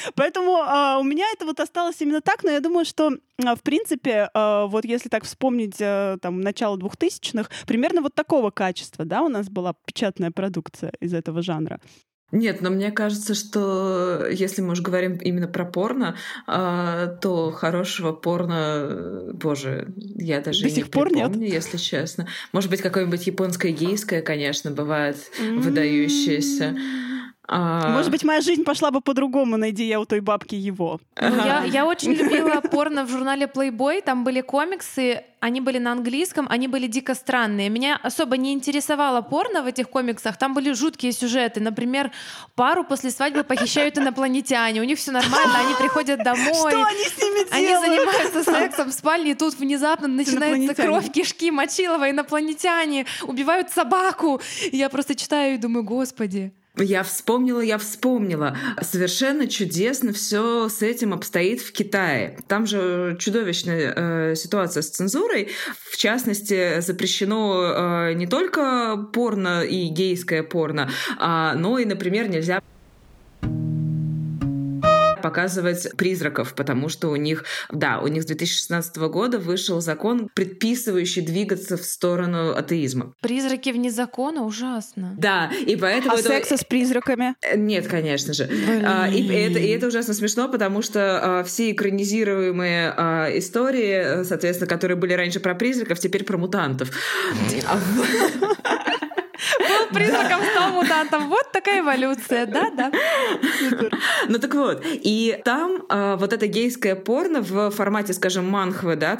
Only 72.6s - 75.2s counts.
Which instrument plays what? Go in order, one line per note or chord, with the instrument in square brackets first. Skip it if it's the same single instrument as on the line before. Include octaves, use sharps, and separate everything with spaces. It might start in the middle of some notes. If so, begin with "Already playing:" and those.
[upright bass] A#2 D#3
C#3
[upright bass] E2 [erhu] D#5